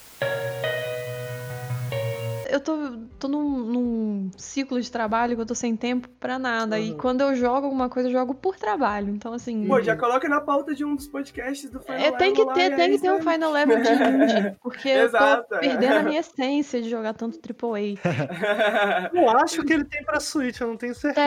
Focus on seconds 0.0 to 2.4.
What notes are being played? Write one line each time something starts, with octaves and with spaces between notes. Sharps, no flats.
B2 A#4 C#5
B2
B2 B4 D#5
B2
B2
B2
B2
B2
A#2 A#4 C#5
A#2